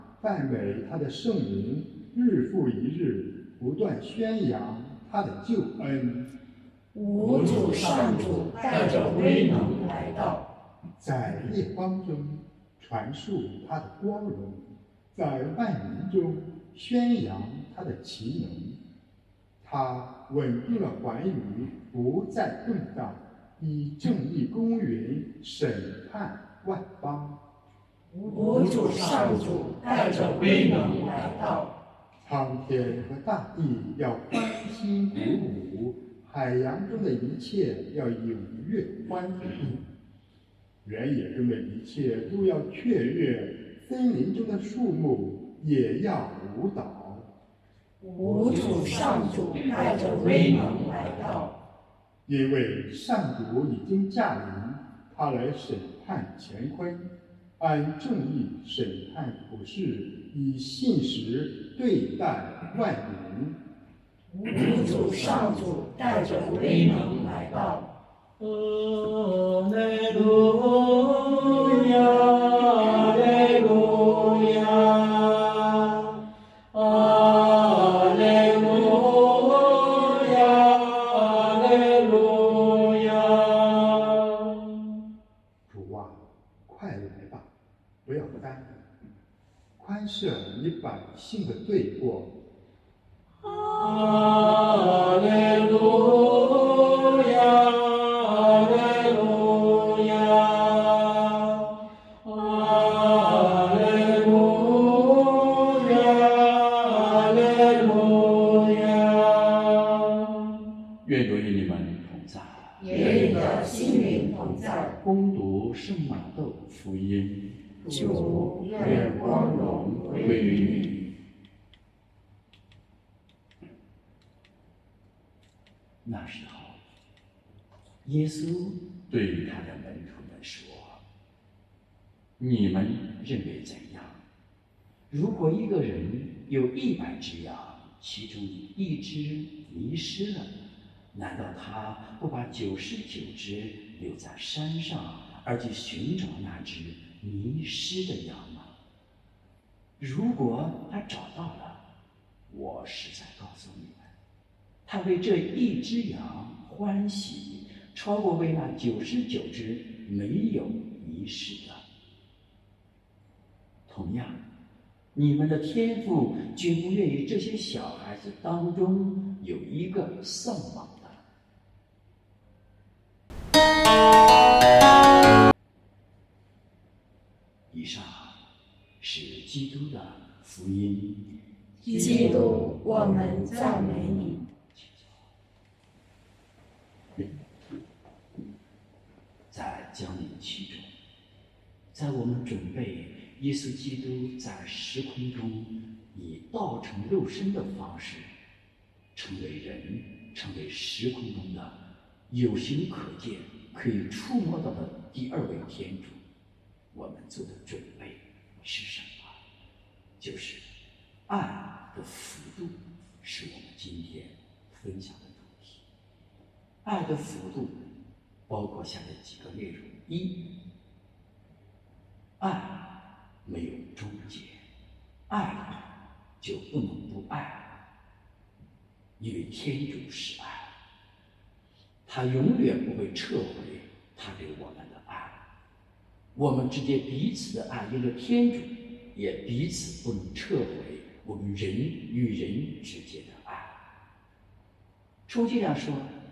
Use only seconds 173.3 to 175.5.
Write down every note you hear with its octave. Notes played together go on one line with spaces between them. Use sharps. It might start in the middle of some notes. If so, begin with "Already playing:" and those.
D#4
A3
A#5
B3
B2
C#4
F#4
A2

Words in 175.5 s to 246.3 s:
以上是基督的福音。基督，我们赞美你。在降临期中，在我们准备耶稣基督在时空中以道成肉身的方式成为人，成为时空中的有形可见、可以触摸到的第二位天主，我们做的准备是什么？就是爱的幅度，是我们今天分享的主题。爱的幅度。包括下面几个内容：一，爱没有终结，爱就不能不爱，因为天主是爱，他永远不会撤回他对我们的爱。我们之间彼此的爱，因为天主也彼此不能撤回我们人与人之间的爱。充其量说，